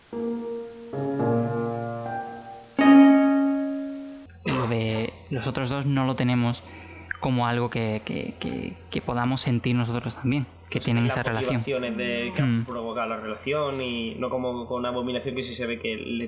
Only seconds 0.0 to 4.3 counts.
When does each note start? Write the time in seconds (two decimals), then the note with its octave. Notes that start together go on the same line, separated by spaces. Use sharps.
0.13 A#3
0.93 C#3
1.19 A#2
2.06 G5
2.79 C#4 D#5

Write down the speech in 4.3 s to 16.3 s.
Lo de los otros dos no lo tenemos como algo que, que- que- que podamos sentir nosotros también, que tienen Las esa relación. de que Mm. han provocado la relación y no como con Abominación que sí se ve que le